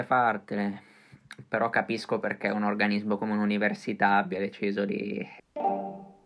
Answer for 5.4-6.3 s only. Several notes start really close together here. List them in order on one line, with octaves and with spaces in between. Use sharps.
D4 A#3 G4 G3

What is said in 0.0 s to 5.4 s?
a fartele. Però capisco perché un organismo come un'università abbia deciso di,